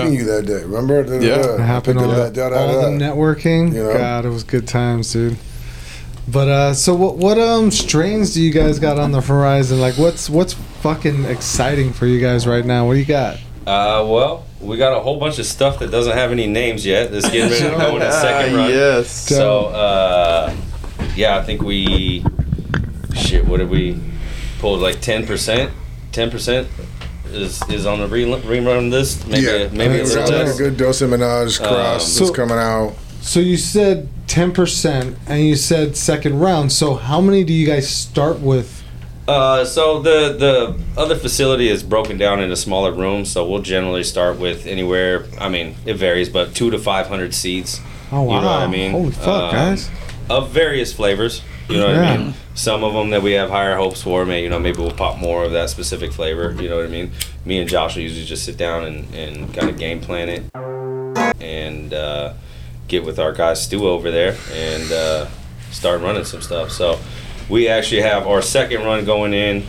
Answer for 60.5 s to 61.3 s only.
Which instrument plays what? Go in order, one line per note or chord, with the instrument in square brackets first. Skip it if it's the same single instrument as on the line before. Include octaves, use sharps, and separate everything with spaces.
[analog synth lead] C3
[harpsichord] A#2 G#3 [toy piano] F#4 A#4 A5 [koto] B4 C#5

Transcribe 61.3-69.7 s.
and uh, get with our guy Stu over there and uh, start running some stuff. So we actually have our second run going in.